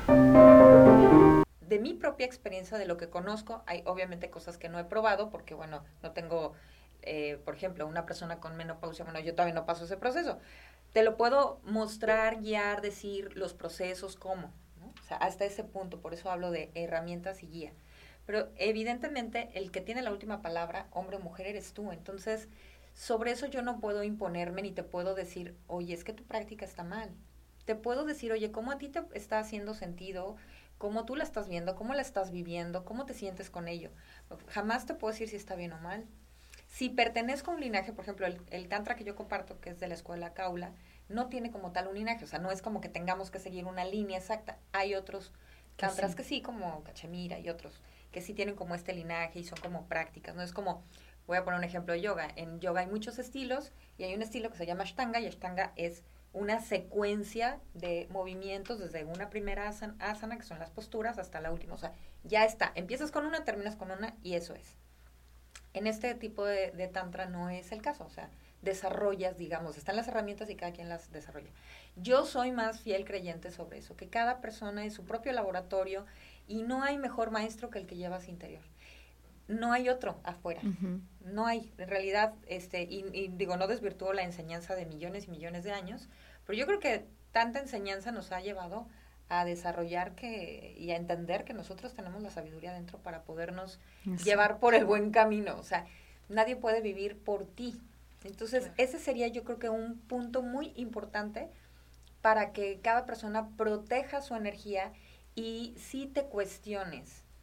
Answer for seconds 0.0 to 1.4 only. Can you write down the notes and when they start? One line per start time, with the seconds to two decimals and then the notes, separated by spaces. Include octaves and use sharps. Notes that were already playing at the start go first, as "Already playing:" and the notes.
0.08 C3 D5
0.34 C4 D#5
0.47 D5
0.60 C3 C5
0.72 A#4
0.86 A3 G4
1.03 G4
1.11 D#3
1.20 G4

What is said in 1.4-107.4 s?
de mi propia experiencia, de lo que conozco, hay obviamente cosas que no he probado porque, bueno, no tengo, eh, por ejemplo, una persona con menopausia, bueno, yo todavía no paso ese proceso. Te lo puedo mostrar, guiar, decir los procesos, cómo, O sea, hasta ese punto, por eso hablo de herramientas y guía. Pero evidentemente el que tiene la última palabra, hombre o mujer, eres tú. Entonces, sobre eso yo no puedo imponerme ni te puedo decir, oye, es que tu práctica está mal. Te puedo decir, oye, ¿cómo a ti te está haciendo sentido? Cómo tú la estás viendo, cómo la estás viviendo, cómo te sientes con ello. Jamás te puedo decir si está bien o mal. Si pertenezco a un linaje, por ejemplo, el, tantra que yo comparto, que es de la escuela Kaula, no tiene como tal un linaje, o sea, no es como que tengamos que seguir una línea exacta. Hay otros tantras que sí, como Cachemira y otros, que sí tienen como este linaje y son como prácticas, no es como, voy a poner un ejemplo de yoga, en yoga hay muchos estilos y hay un estilo que se llama Ashtanga y Ashtanga es una secuencia de movimientos desde una primera asana, que son las posturas, hasta la última. O sea, ya está. Empiezas con una, terminas con una y eso es. En este tipo de, de tantra no es el caso. O sea, desarrollas, digamos, están las herramientas y cada quien las desarrolla. Yo soy más fiel creyente sobre eso, que cada persona es su propio laboratorio y no hay mejor maestro que el que llevas interior no hay otro afuera. No hay. En realidad, este, y, digo, no desvirtúo la enseñanza de millones y millones de años, pero yo creo que tanta enseñanza nos ha llevado a desarrollar que y a entender que nosotros tenemos la sabiduría dentro para podernos llevar por el buen camino. O sea, nadie puede vivir por ti. Entonces, ese sería yo creo que un punto muy importante para que cada persona proteja su energía y si te cuestiones.